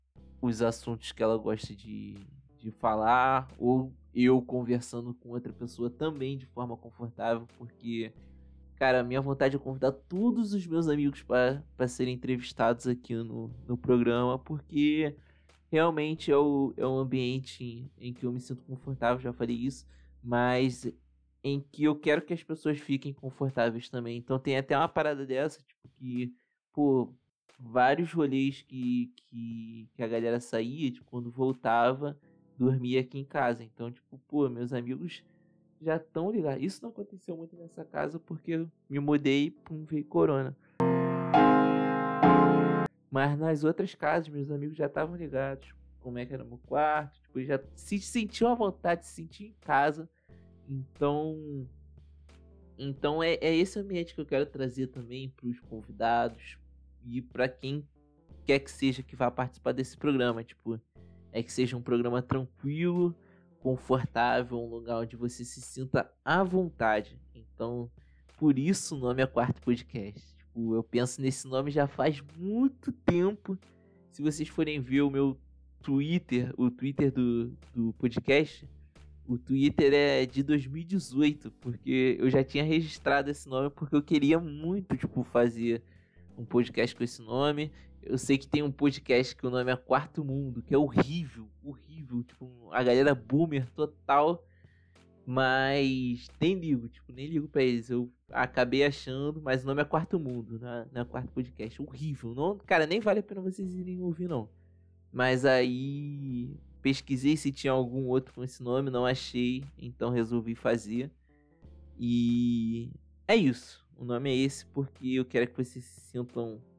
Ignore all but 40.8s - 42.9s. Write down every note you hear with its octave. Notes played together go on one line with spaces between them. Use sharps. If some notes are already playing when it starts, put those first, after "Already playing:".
Already playing: C3 F3 A#3
D#3 G#3 C4 F5 G#5
D3 F3 G#3 C4 F5 G#5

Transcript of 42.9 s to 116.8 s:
Mas nas outras casas, meus amigos já estavam ligados como é que era o meu quarto, tipo, já se sentiu à vontade, se sentir em casa. Então, então é, é esse ambiente que eu quero trazer também para os convidados e para quem quer que seja que vá participar desse programa, tipo, é que seja um programa tranquilo, confortável, um lugar onde você se sinta à vontade. Então, por isso o nome é Quarto Podcast. Tipo, eu penso nesse nome já faz muito tempo. Se vocês forem ver o meu Twitter, o Twitter do, do podcast, o Twitter é de 2018, porque eu já tinha registrado esse nome porque eu queria muito, tipo, fazer um podcast com esse nome. Eu sei que tem um podcast que o nome é Quarto Mundo, que é horrível, horrível, tipo, a galera boomer total. Mas nem ligo, tipo, nem ligo pra eles. Eu acabei achando, mas o nome é Quarto Mundo, né? Não é Quarto Podcast. Horrível. Não, cara, nem vale a pena vocês irem ouvir, não. Mas aí pesquisei se tinha algum outro com esse nome, não achei, então resolvi fazer. E é isso. O nome é esse porque eu quero que vocês se sintam